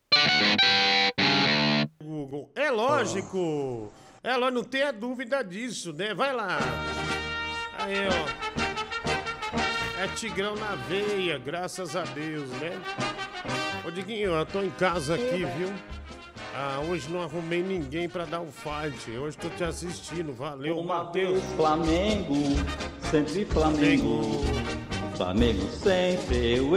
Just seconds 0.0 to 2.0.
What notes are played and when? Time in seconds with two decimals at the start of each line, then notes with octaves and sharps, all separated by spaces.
0.12 D5 F#5
0.25 D2 F#5
0.41 G#2 B3
0.59 B4 G5
1.18 G2 C#3
1.45 D2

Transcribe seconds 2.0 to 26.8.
Google. É lógico. É lógico, não tenha dúvida disso, né? Vai lá. Aí, ó. É Tigrão na veia, graças a Deus, né? Ô, Diguinho, eu tô em casa aqui, viu? Ah, hoje não arrumei ninguém pra dar um fight. Hoje tô te assistindo. Valeu, Uma Matheus. Flamengo, sempre Flamengo. Flamengo sempre eu